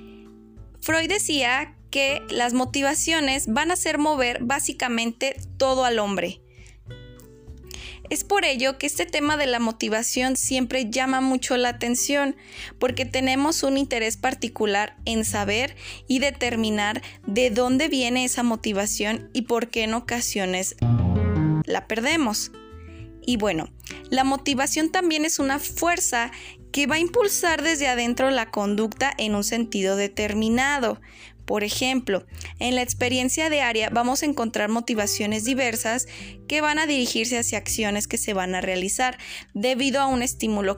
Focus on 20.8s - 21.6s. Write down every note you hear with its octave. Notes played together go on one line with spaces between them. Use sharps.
A#2
F2
G#3
D#3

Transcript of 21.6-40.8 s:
la perdemos. Y bueno, la motivación también es una fuerza que va a impulsar desde adentro la conducta en un sentido determinado. Por ejemplo, en la experiencia diaria vamos a encontrar motivaciones diversas que van a dirigirse hacia acciones que se van a realizar debido a un estímulo